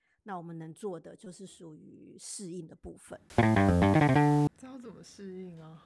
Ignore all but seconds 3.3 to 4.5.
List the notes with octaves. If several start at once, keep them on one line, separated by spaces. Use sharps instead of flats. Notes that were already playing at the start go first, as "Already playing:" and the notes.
A#2
A2
G2
F2
G2
D#3
D3
C3
D3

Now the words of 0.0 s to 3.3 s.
那我们能做的就是属于适应的部分。